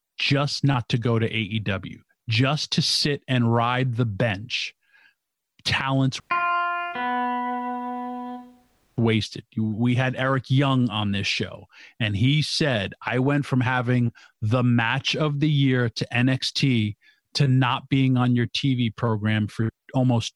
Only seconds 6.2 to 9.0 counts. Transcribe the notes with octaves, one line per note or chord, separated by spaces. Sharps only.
F4
B3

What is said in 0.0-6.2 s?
just not to go to AEW just to sit and ride the bench talents